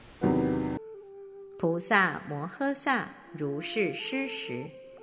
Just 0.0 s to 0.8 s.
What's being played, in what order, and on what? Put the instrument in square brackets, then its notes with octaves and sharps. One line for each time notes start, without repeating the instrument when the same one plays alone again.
[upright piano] E2 C3 D#3 F#3 B3